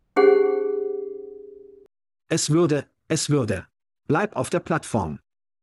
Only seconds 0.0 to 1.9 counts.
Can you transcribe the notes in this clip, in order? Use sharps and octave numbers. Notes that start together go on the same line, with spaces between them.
C#4 D#4 G4 G#4 C5 F#5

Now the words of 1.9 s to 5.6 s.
Es würde, es würde. Bleib auf der Plattform.